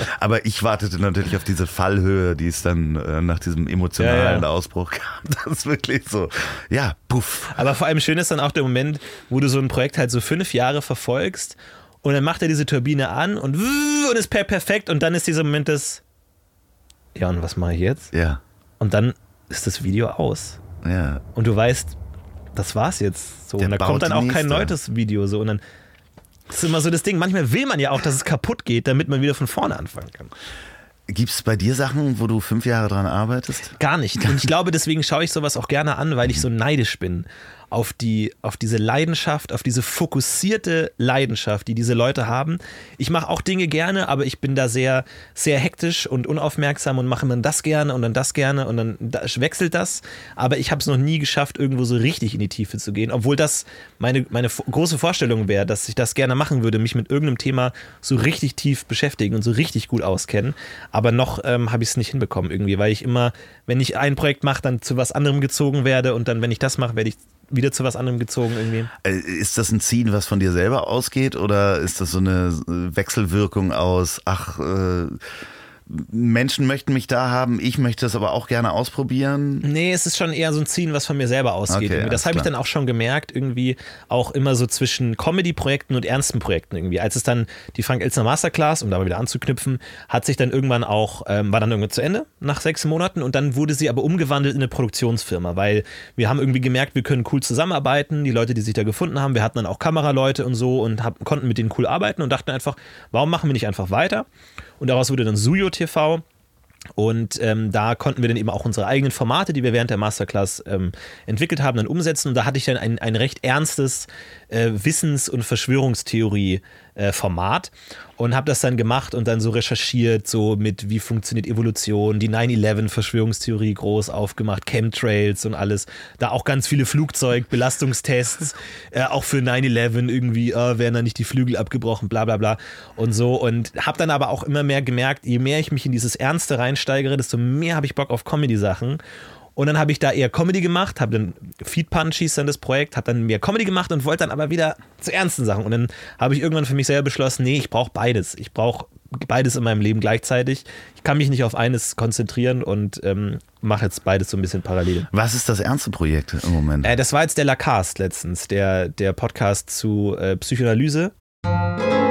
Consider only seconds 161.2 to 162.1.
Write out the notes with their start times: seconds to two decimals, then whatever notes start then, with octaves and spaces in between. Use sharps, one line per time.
161.44 G2 F3
161.78 A3 E4 G#4 B4 C5 G#5
161.90 C4 C#4 E4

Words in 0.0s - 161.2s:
Aber ich wartete natürlich auf diese Fallhöhe, die es dann äh, nach diesem emotionalen ja. Ausbruch gab. Das ist wirklich so, ja, puff. Aber vor allem schön ist dann auch der Moment, wo du so ein Projekt halt so fünf Jahre verfolgst und dann macht er diese Turbine an und, und ist per perfekt und dann ist dieser Moment des, ja und was mache ich jetzt? Ja, Und dann ist das Video aus. ja. Und du weißt, das war's jetzt. So. Der und da kommt dann auch kein neues Video. So. Und dann ist immer so das Ding. Manchmal will man ja auch, dass es kaputt geht, damit man wieder von vorne anfangen kann. Gibt es bei dir Sachen, wo du fünf Jahre dran arbeitest? Gar nicht. Und ich glaube, deswegen schaue ich sowas auch gerne an, weil ich so neidisch bin auf, die, auf diese Leidenschaft, auf diese fokussierte Leidenschaft, die diese Leute haben. Ich mache auch Dinge gerne, aber ich bin da sehr, sehr hektisch und unaufmerksam und mache dann das gerne und dann das gerne und dann wechselt das. Aber ich habe es noch nie geschafft, irgendwo so richtig in die Tiefe zu gehen, obwohl das meine, meine große Vorstellung wäre, dass ich das gerne machen würde, mich mit irgendeinem Thema so richtig tief beschäftigen und so richtig gut auskennen. Aber noch ähm, habe ich es nicht hinbekommen irgendwie, weil ich immer, wenn ich ein Projekt mache, dann zu was anderem gezogen werde und dann, wenn ich das mache, werde ich wieder zu was anderem gezogen irgendwie. Äh, ist das ein Ziehen, was von dir selber ausgeht oder ist das so eine Wechselwirkung aus, ach, äh, Menschen möchten mich da haben, ich möchte das aber auch gerne ausprobieren. Nee, es ist schon eher so ein Ziehen, was von mir selber ausgeht. Okay, das habe ich dann auch schon gemerkt, irgendwie auch immer so zwischen Comedy-Projekten und ernsten Projekten irgendwie. Als es dann die Frank Elzner Masterclass, um da mal wieder anzuknüpfen, hat sich dann irgendwann auch, ähm, war dann irgendwann zu Ende nach sechs Monaten und dann wurde sie aber umgewandelt in eine Produktionsfirma, weil wir haben irgendwie gemerkt, wir können cool zusammenarbeiten, die Leute, die sich da gefunden haben, wir hatten dann auch Kameraleute und so und hab, konnten mit denen cool arbeiten und dachten einfach, warum machen wir nicht einfach weiter? Und daraus wurde dann Suyo TV. Und ähm, da konnten wir dann eben auch unsere eigenen Formate, die wir während der Masterclass ähm, entwickelt haben, dann umsetzen. Und da hatte ich dann ein, ein recht ernstes äh, Wissens- und Verschwörungstheorie-Format äh, und habe das dann gemacht und dann so recherchiert, so mit wie funktioniert Evolution, die 9-11-Verschwörungstheorie groß aufgemacht, Chemtrails und alles. Da auch ganz viele Flugzeugbelastungstests, äh, auch für 9-11 irgendwie, äh, werden da nicht die Flügel abgebrochen, bla bla bla und so. Und habe dann aber auch immer mehr gemerkt, je mehr ich mich in dieses Ernste reinsteigere, desto mehr habe ich Bock auf Comedy-Sachen. Und dann habe ich da eher Comedy gemacht, habe dann Feed Punch dann das Projekt, habe dann mehr Comedy gemacht und wollte dann aber wieder zu ernsten Sachen. Und dann habe ich irgendwann für mich selber beschlossen, nee, ich brauche beides. Ich brauche beides in meinem Leben gleichzeitig. Ich kann mich nicht auf eines konzentrieren und ähm, mache jetzt beides so ein bisschen parallel. Was ist das ernste Projekt im Moment? Äh, das war jetzt der Lacast letztens, der, der Podcast zu äh, Psychoanalyse.